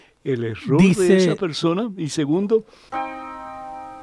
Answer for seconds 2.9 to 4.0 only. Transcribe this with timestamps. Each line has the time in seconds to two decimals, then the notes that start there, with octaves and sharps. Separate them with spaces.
2.92 C4 D#4 G5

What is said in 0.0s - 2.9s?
el error Dice- de esa persona y segundo,